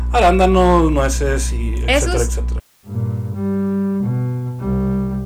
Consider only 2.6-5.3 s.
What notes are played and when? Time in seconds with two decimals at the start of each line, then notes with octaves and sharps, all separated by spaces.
2.85 G2 A#2
3.34 G3
4.03 B2
4.59 C2 G3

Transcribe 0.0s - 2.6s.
arándanos, nueces y etcétera, etcétera.